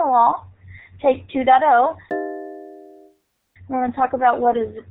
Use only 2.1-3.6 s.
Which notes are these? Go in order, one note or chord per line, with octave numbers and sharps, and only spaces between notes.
D#4 G4 B4 D#5 F5 A6